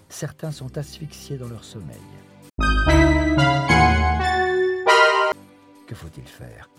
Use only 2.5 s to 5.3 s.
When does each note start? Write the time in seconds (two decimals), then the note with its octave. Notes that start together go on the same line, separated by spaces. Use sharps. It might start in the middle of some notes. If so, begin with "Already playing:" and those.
2.58 G#1 D#6 G6
2.86 D2 D#4 E4 B6
3.37 C#3 F5 B5
3.68 D#2 A2 F#5 G#5 C6 C#7
4.19 F#4 A6
4.86 G4 A#4 D#5 B5 C6 F6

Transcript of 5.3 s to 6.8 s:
Que faut-il faire?